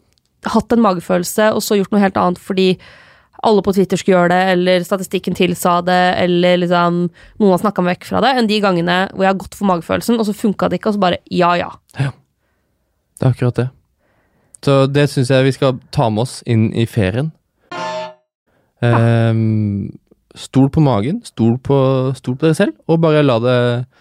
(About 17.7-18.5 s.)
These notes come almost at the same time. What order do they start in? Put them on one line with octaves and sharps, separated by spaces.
F4 B2 F3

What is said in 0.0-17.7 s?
hatt en magefølelse, og så gjort noe helt annet fordi alle på Twitter skulle gjøre det, eller statistikken tilsa det, eller liksom noen har snakka meg vekk fra det, enn de gangene hvor jeg har gått for magefølelsen, og så funka det ikke, og så bare ja, ja. Det er akkurat det. Så det syns jeg vi skal ta med oss inn i ferien.